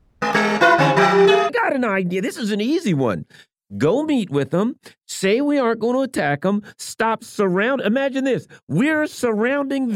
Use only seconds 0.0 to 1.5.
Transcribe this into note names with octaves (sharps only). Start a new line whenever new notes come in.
G#3
G3
E4 F4 B4
D3 G3 C4
F3 G4
A3 G#4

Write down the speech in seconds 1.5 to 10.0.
got an idea. This is an easy one. go meet with them, say we aren't going to attack them, stop surround. Imagine this: we're surrounding